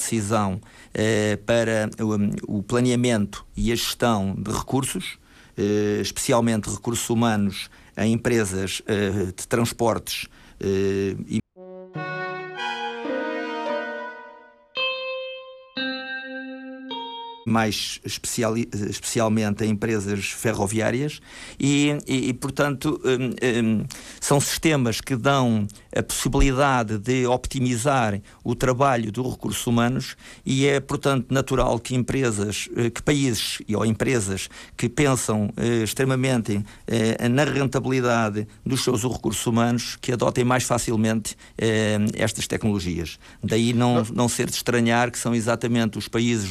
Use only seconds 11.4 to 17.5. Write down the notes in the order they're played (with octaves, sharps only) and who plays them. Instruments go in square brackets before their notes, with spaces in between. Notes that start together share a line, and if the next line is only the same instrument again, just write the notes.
[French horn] F#3
[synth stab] D#3 [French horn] F#3 [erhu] F#4
[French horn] A#3 [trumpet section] A#4 B4 G#5 [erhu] G6
[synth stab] C4 D4 [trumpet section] D#4 [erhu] B4
[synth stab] B3 D5 [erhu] B4
[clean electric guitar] C5
C4
A#4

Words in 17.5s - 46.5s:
mais especial, especialmente em empresas ferroviárias e, e, e portanto, um, um, são sistemas que dão a possibilidade de optimizar o trabalho dos recursos humanos e é, portanto, natural que empresas, eh, que países ou empresas que pensam eh, extremamente eh, na rentabilidade dos seus recursos humanos que adotem mais facilmente eh, estas tecnologias. Daí não, não ser de estranhar que são exatamente os países